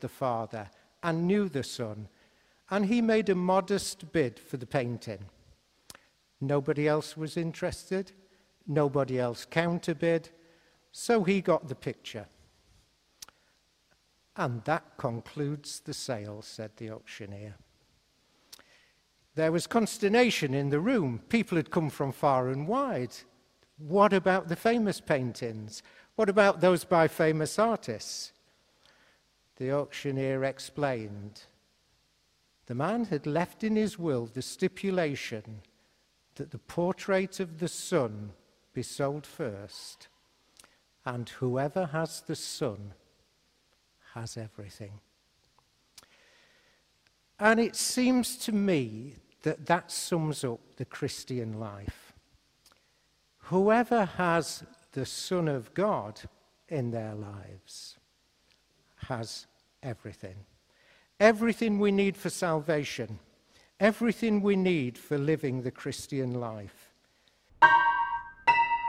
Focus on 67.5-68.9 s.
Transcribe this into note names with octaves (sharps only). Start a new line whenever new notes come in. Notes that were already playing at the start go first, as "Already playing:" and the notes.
A#5 B5 C#6 G6 A#6
A#5 B6 E7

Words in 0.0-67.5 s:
the father and knew the son, and he made a modest bid for the painting. Nobody else was interested. Nobody else counterbid, so he got the picture. And that concludes the sale, said the auctioneer. There was consternation in the room. People had come from far and wide. What about the famous paintings? What about those by famous artists? The auctioneer explained. The man had left in his will the stipulation that the portrait of the son be sold first, and whoever has the Son has everything. And it seems to me that that sums up the Christian life. Whoever has the Son of God in their lives has everything. Everything we need for salvation, everything we need for living the Christian life.